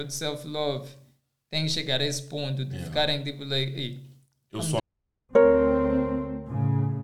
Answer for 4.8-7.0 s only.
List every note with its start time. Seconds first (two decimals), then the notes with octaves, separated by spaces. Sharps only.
5.35 D2 A3 C4 A#4 C#5
6.46 A2 C#3